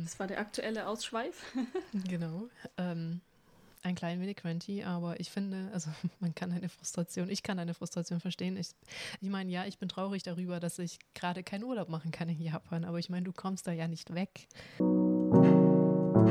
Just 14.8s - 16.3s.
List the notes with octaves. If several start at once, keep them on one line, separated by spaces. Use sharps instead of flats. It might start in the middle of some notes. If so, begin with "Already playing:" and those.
Already playing: F#3 B3 D#4
C3 D#3 F#3
A2 F#3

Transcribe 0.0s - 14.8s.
das war der aktuelle Ausschweif. genau. Ähm, ein klein wenig cranty, aber ich finde, also man kann eine Frustration, ich kann eine Frustration verstehen. Ich, ich meine, ja, ich bin traurig darüber, dass ich gerade keinen Urlaub machen kann in Japan, aber ich meine, du kommst da ja nicht weg.